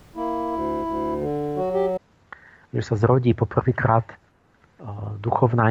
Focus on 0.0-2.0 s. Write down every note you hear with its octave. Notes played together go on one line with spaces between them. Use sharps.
A#3 E4
D2
D2
D3
F#3 F#4
G4